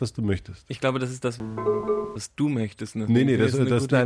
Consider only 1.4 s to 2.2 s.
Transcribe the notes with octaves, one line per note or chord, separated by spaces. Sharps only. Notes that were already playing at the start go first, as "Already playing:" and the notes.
Already playing: A2
A3 F#4
G#4
F#4
A3 G#4
F#4